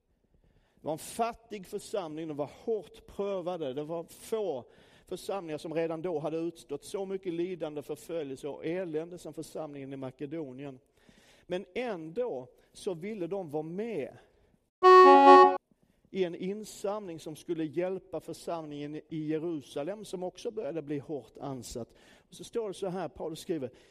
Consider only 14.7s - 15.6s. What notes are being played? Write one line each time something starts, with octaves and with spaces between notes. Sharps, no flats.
F#4
C#4
F#4